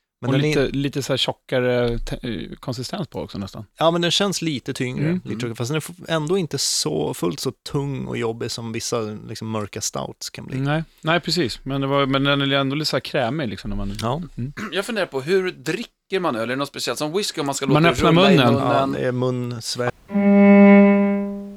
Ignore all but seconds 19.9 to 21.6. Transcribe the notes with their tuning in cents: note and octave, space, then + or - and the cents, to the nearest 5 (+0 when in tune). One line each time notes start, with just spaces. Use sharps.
G3 +40